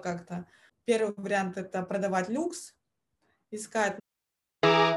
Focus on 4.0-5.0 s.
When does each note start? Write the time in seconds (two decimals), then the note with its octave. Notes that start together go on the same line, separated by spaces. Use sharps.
4.63 E3 G#4 A#5 D6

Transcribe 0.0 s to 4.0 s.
как-то, Первый вариант– это продавать люкс, искать